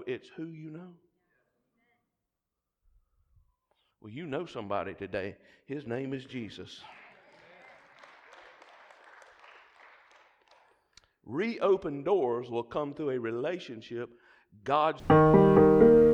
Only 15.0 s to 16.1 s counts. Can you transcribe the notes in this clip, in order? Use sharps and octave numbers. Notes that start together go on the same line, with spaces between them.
D#3
G3
D#3
A#3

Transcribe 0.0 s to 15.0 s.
it's who you know. Well, you know somebody today. His name is Jesus. Reopened doors will come through a relationship God